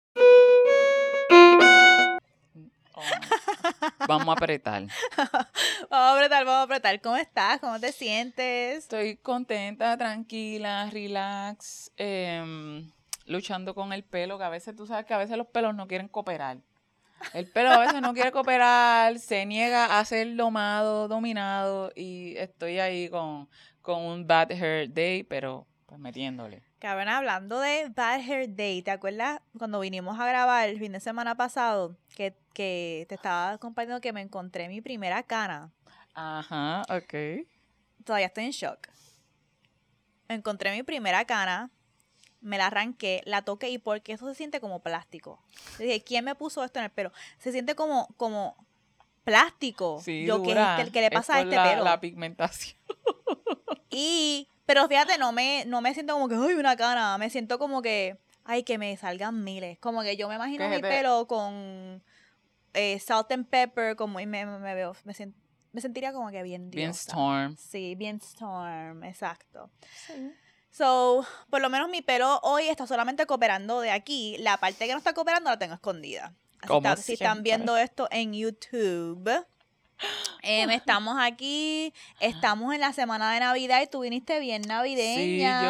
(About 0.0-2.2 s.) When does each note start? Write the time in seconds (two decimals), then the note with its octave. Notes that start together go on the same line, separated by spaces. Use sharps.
0.17 B4
0.66 C#5
1.30 F4
1.61 F#5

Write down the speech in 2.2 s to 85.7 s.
Oh. Vamos a apretar. Vamos a apretar, vamos a apretar. ¿Cómo estás? ¿Cómo te sientes? Estoy contenta, tranquila, relax, em, luchando con el pelo, que a veces tú sabes que a veces los pelos no quieren cooperar. El pelo a veces no quiere cooperar, se niega a ser domado, dominado, y estoy ahí con, con un bad hair day, pero pues metiéndole. Cabrón, hablando de Bad Hair Day, ¿te acuerdas cuando vinimos a grabar el fin de semana pasado que, que te estaba compartiendo que me encontré mi primera cana? Ajá, ok. Todavía estoy en shock. Encontré mi primera cana, me la arranqué, la toqué y porque eso se siente como plástico. Dije, ¿quién me puso esto en el pelo? Se siente como, como plástico. Sí, Yo, ¿qué, dura. es este- qué le pasa a Esto este es la, pelo? La pigmentación. Y, pero fíjate, no me, no me siento como que, ay, una cana. Me siento como que, ay, que me salgan miles. Como que yo me imagino mi pelo con eh, salt and pepper, como y me, me veo, me, sien- me sentiría como que bien Bien storm. Sí, bien storm, exacto. So, por lo menos mi pelo hoy está solamente cooperando de aquí. La parte que no está cooperando la tengo escondida. Así está- si están viendo esto en YouTube. em, estamos aquí, estamos en la semana de Navidad y tú viniste bien Sí, navideña.